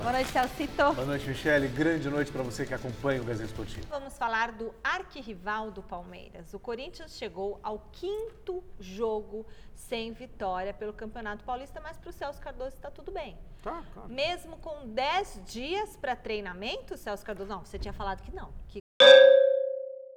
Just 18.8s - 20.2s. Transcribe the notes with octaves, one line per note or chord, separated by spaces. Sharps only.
C5 C#5